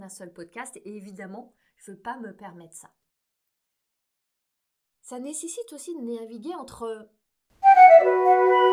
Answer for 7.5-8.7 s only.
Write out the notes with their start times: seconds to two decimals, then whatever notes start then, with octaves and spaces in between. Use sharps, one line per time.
7.63 G5
7.75 F#5
7.87 E5
8.00 F#4 B4 D5
8.24 F#5
8.48 B5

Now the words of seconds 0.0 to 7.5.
d'un seul podcast et évidemment je ne veux pas me permettre ça. Ça nécessite aussi de naviguer entre